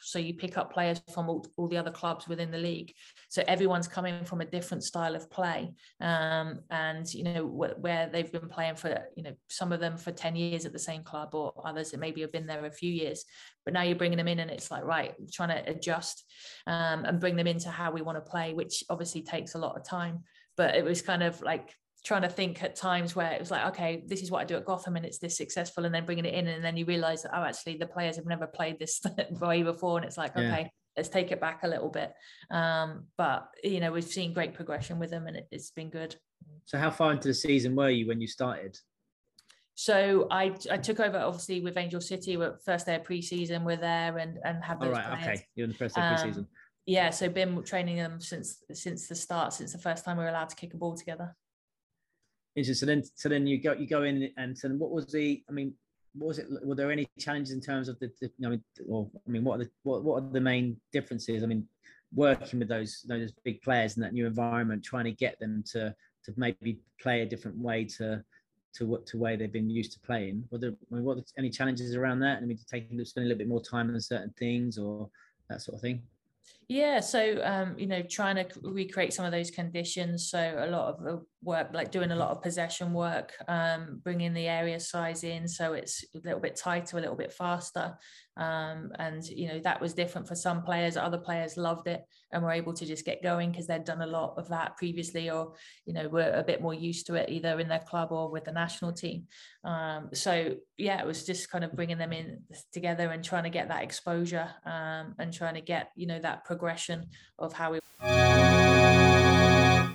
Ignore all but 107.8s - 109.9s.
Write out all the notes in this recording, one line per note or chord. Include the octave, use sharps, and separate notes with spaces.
F2 B2 F#4 D#5 G#5 D6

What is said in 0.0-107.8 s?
So you pick up players from all, all, the other clubs within the league. So everyone's coming from a different style of play. Um, and, you know, wh- where they've been playing for, you know, some of them for 10 years at the same club or others that maybe have been there a few years. But now you're bringing them in and it's like, right, trying to adjust um, and bring them into how we want to play, which obviously takes a lot of time but it was kind of like trying to think at times where it was like, okay, this is what I do at Gotham and it's this successful, and then bringing it in, and then you realize that, oh, actually, the players have never played this way before, and it's like, yeah. okay, let's take it back a little bit. Um, but you know, we've seen great progression with them, and it, has been good. So, how far into the season were you when you started? So I I took over obviously with Angel City. First day of preseason, we're there and and have those. All right, players. okay, you're in the first day of preseason. Um, yeah, so been training them since since the start, since the first time we were allowed to kick a ball together. Interesting. So then, so then you go you go in and so what was the? I mean, what was it? Were there any challenges in terms of the? the I mean, or I mean, what are the what, what are the main differences? I mean, working with those those big players in that new environment, trying to get them to to maybe play a different way to to what to way they've been used to playing. Were there I mean, what any challenges around that? I mean, taking spending a little bit more time on certain things or that sort of thing. Yeah, so um, you know, trying to recreate some of those conditions. So a lot of the work, like doing a lot of possession work, um, bringing the area size in so it's a little bit tighter, a little bit faster. Um, and you know that was different for some players. Other players loved it and were able to just get going because they'd done a lot of that previously, or you know were a bit more used to it either in their club or with the national team. Um, so yeah, it was just kind of bringing them in together and trying to get that exposure um, and trying to get you know that progression of how we